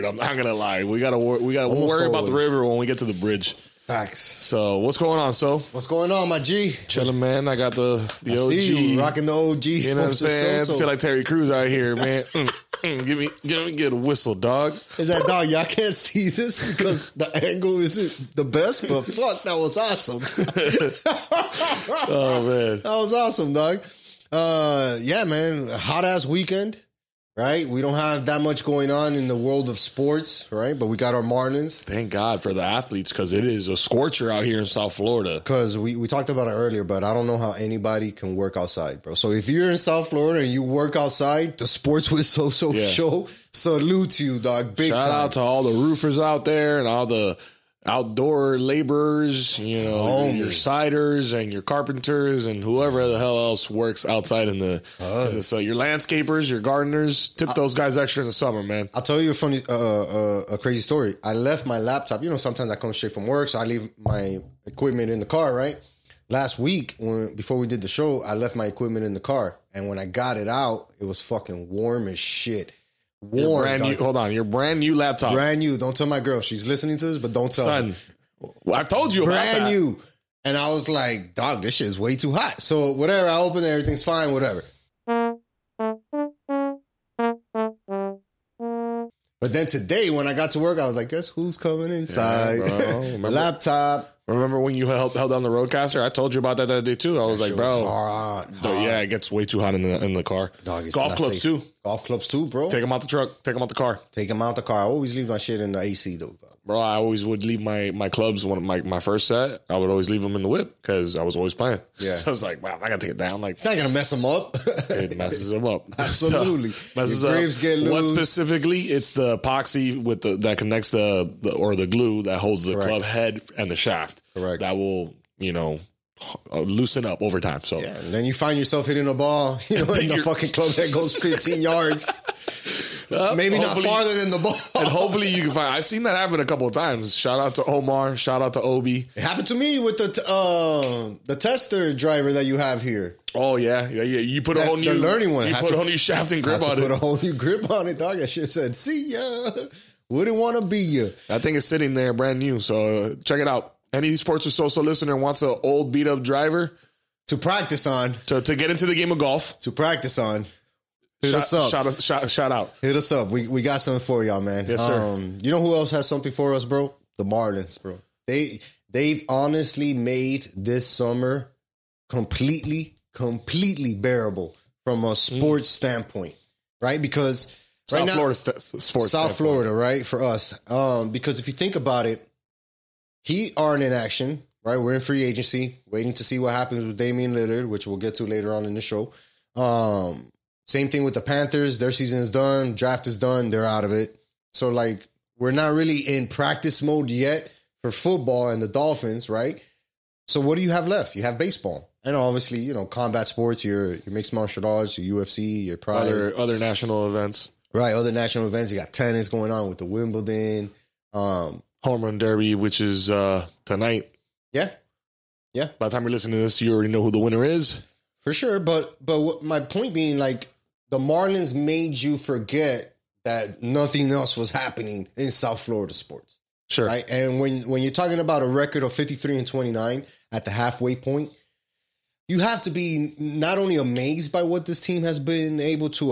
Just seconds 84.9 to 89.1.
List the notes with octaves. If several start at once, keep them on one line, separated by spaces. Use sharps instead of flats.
A#3
A3
D4
C#4
A#3
A3
G3
A#3